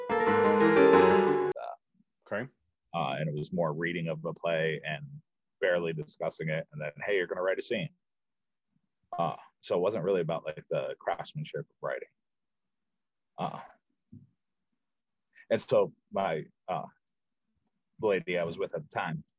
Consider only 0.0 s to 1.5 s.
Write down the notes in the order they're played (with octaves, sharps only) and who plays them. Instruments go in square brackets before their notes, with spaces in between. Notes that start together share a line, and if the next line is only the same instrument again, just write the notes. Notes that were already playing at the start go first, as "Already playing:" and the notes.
Already playing: [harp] B4
[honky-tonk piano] A#3 [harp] A4
[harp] A#4
[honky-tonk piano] G#2 [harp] A4 B4
[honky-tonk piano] G#3
[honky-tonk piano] E3 [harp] G#4 A#4
[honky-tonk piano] C#4 [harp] G4 A4
[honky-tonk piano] F#2 [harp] F#4 G#4
[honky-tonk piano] G3
D3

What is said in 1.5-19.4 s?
that. Okay. Uh, and it was more reading of a play and barely discussing it. And then, hey, you're going to write a scene. Uh, so it wasn't really about like the craftsmanship of writing. Uh, and so my uh, lady I was with at the time